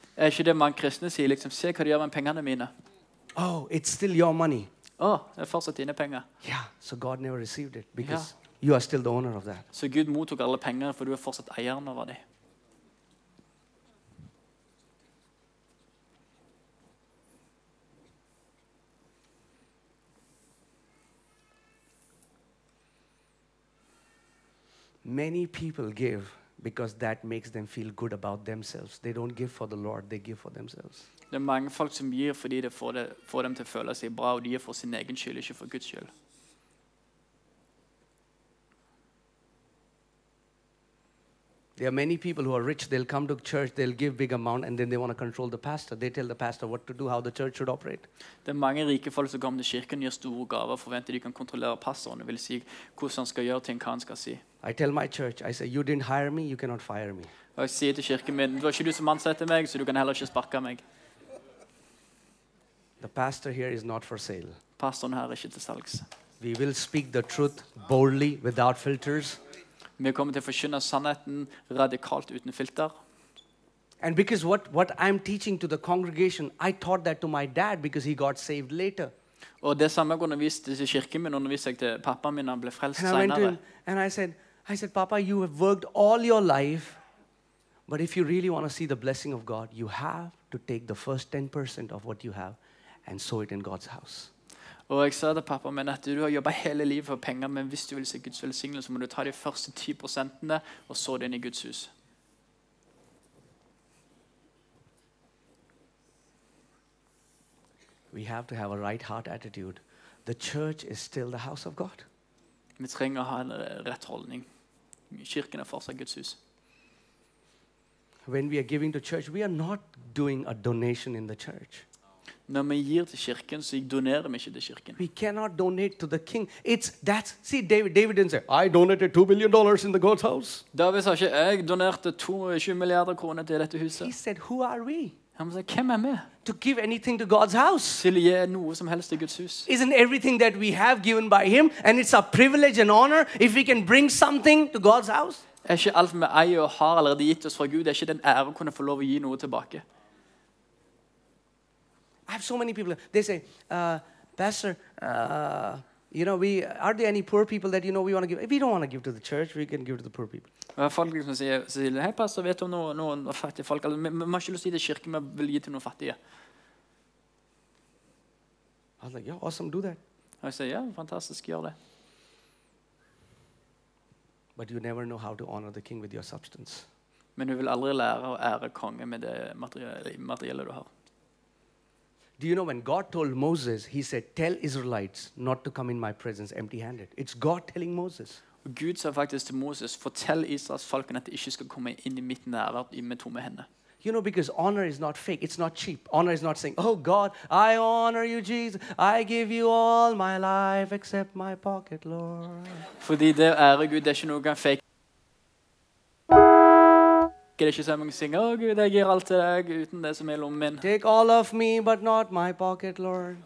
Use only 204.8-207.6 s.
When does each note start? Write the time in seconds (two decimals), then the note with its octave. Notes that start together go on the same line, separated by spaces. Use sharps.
206.32 E4 G#4 F#5